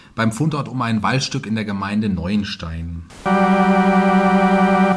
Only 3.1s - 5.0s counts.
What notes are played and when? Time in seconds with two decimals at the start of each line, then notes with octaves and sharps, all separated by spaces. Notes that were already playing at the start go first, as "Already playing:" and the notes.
3.26 F#3 G3 D5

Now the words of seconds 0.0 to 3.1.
beim Fundort um ein Waldstück in der Gemeinde Neuenstein.